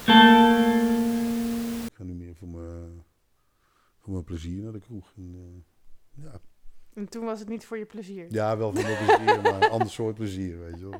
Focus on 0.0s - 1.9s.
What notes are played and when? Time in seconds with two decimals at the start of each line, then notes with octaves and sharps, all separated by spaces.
0.08 A3 A#3 A4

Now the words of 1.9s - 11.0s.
Ik ga nu meer voor mijn, voor mijn plezier naar de kroeg. En, ja. En toen was het niet voor je plezier? Ja, wel voor mijn plezier, maar een ander soort plezier, weet je wel.